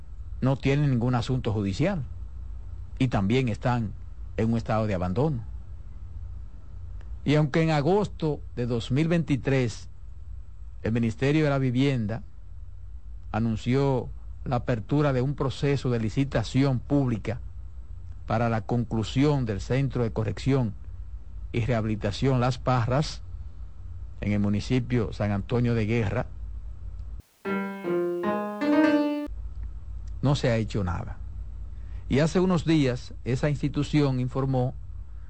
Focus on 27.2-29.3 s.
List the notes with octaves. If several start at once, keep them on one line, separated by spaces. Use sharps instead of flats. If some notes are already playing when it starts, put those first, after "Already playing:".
G3
F3
G#3
D4
D#4
D4